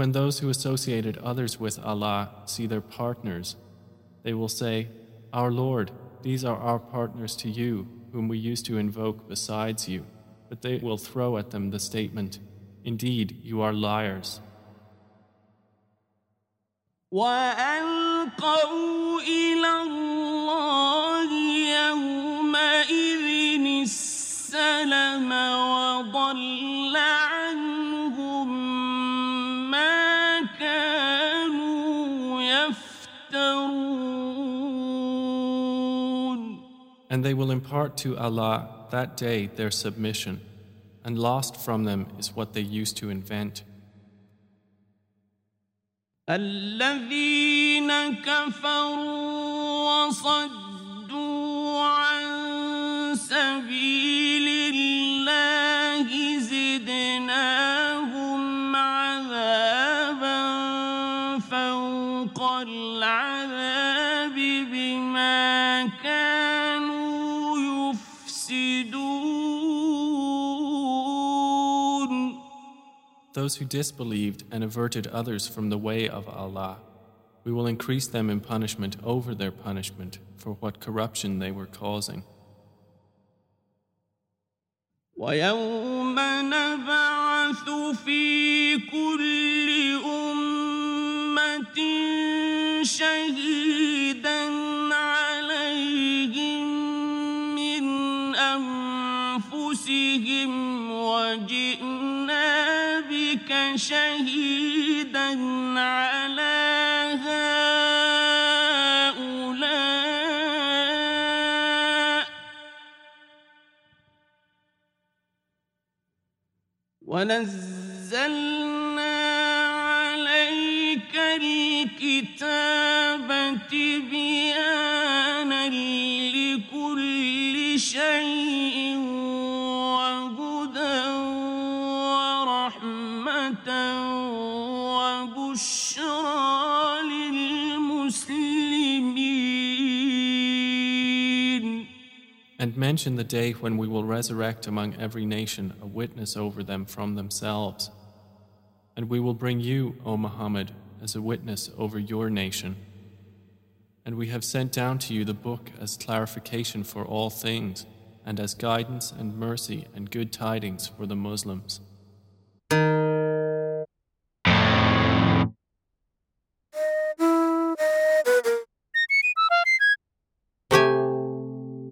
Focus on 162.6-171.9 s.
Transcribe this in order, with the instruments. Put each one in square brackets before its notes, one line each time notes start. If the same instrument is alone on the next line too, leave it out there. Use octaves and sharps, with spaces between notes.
[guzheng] D#3
[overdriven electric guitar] F2 A2
[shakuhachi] D#5
E4
D#5
B4
A#4
[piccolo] A#6
C#7
D#7
E6
F5
C7
G#6
[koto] C3 A3 G4 G#5